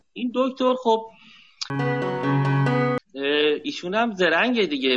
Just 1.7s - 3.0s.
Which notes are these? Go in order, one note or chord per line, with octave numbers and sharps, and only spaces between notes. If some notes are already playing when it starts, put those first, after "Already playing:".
Already playing: C#3
B3
F#3
C#3
C#3
B3